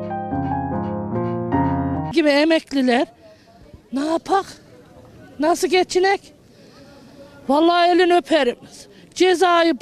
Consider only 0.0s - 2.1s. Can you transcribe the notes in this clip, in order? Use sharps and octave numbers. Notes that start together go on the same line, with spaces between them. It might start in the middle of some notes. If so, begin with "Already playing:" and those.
Already playing: G#2 F3 D#5
G5
F2 C#3 F3 G5
G5
G#5
G#2 F3
A#2 F3
F2 C#3 F3 A#5
D#3